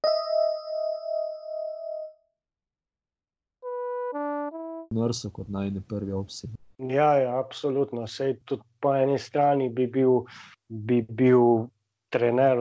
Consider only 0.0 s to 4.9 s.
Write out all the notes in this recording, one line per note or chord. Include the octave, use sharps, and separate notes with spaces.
D#5 E5
B4
D4
E4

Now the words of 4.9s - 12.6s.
Nursu kot najne prvi opcije. Ja, ja, absolutno. Sej tudi po eni strani bi bil, bi bil trener